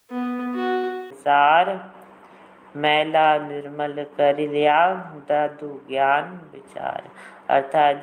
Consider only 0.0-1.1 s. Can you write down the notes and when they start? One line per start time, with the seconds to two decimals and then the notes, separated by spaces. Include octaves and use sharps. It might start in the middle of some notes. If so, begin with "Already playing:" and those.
0.10 B3
0.55 F#4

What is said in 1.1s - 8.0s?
सार मैला निर्मल कर लिया, दादू ज्ञान विचार। अर्थात